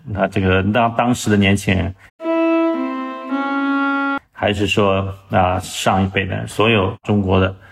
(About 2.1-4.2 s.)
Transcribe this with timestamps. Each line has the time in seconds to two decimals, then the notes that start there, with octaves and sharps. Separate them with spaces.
2.22 E4
2.76 C4
3.32 C#4